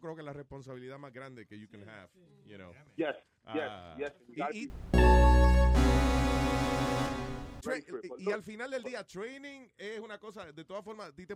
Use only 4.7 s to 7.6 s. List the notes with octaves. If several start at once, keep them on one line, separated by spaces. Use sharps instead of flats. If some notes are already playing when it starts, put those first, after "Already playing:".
B1 C#5 A5
C3 B3 C#4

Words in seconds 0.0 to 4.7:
creo que es la responsabilidad más grande que you can have, you know. Yes, yes, Ah, yes.